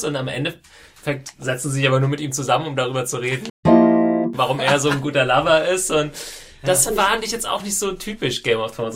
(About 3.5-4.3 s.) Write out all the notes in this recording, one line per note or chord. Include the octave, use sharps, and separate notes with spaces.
F3 A#3 E4 F4 G4 D#5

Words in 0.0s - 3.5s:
Und am Endeffekt setzen sie sich aber nur mit ihm zusammen, um darüber zu reden,